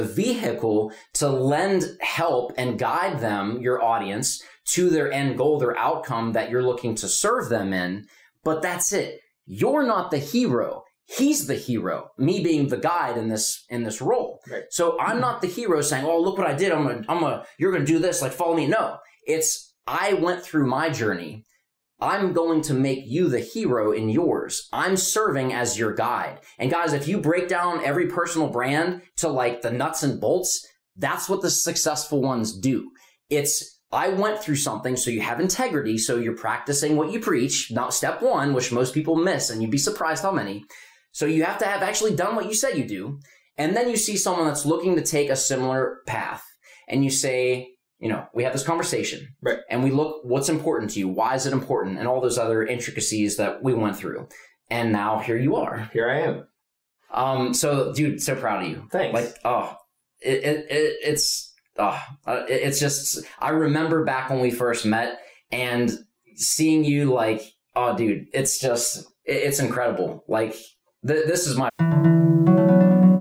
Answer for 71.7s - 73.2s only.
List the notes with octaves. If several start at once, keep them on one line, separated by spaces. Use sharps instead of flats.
E3
D3
E3
F#3
A3
B3
D4
B3
F#3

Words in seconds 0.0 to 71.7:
vehicle to lend help and guide them, your audience, to their end goal, their outcome that you're looking to serve them in. But that's it. You're not the hero. He's the hero. Me being the guide in this in this role. Right. So I'm not the hero saying, "Oh, look what I did. I'm gonna, I'm gonna, you're gonna do this. Like, follow me." No, it's I went through my journey. I'm going to make you the hero in yours. I'm serving as your guide. And guys, if you break down every personal brand to like the nuts and bolts, that's what the successful ones do. It's I went through something, so you have integrity, so you're practicing what you preach, not step one, which most people miss, and you'd be surprised how many. So you have to have actually done what you said you do. And then you see someone that's looking to take a similar path, and you say, you know, we have this conversation. Right. And we look what's important to you, why is it important, and all those other intricacies that we went through. And now here you are. Here I am. Um, so dude, so proud of you. Thanks. Like, oh, it, it, it it's, oh, uh, it- it's just, I remember back when we first met and seeing you like, oh, dude, it's just, it, it's incredible. Like, th- this is my